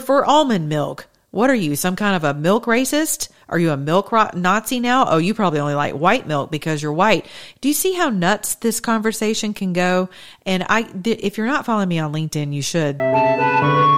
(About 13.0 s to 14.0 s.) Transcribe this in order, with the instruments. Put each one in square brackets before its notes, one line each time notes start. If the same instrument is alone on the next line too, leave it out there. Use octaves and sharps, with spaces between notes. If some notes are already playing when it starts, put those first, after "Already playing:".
Already playing: [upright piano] C3 [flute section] E5
[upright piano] C#3 [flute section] A5
[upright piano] C#3 [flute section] B4
[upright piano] D3 [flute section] C#6